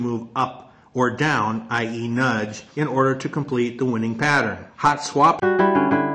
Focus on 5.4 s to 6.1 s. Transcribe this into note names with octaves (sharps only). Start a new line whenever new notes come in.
G3 F#4
G3 E4
D3 C#4
D3 E4